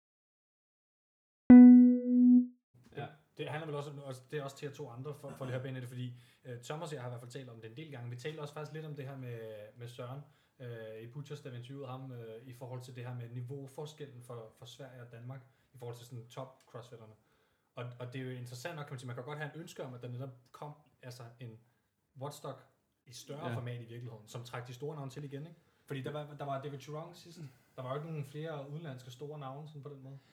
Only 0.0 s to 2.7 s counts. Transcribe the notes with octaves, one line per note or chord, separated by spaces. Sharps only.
B3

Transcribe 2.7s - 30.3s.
Ja. Det handler vel også, om- det er også til at to andre for, for at høre ind i det, fordi uh, Thomas og jeg har i hvert fald talt om det en del gange. Vi talte også faktisk lidt om det her med, med Søren uh, i Butchers, da vi interviewede ham uh, i forhold til det her med niveauforskellen for, for Sverige og Danmark i forhold til sådan top crossfitterne. Og, og det er jo interessant nok, kan man sige, man kan godt have en ønske om, at der netop kom altså en Watchdog i større Ja. format i virkeligheden, som trak de store navne til igen, ikke? Fordi der var, der var David Chirong sidst. Der var jo ikke nogen flere udenlandske store navne sådan på den måde.